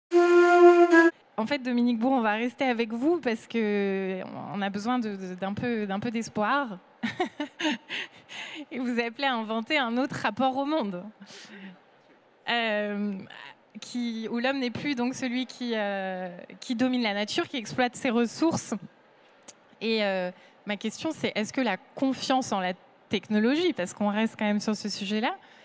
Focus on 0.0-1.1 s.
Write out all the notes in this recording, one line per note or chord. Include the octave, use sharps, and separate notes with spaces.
F4
E4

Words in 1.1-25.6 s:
En fait, Dominique Bourg, on va rester avec vous parce qu'on a besoin d'un peu, peu d'espoir. et vous appelez à inventer un autre rapport au monde. Euh, où l'homme n'est plus donc celui qui, euh, qui domine la nature, qui exploite ses ressources. Et euh, ma question, c'est est-ce que la confiance en la technologie, parce qu'on reste quand même sur ce sujet-là,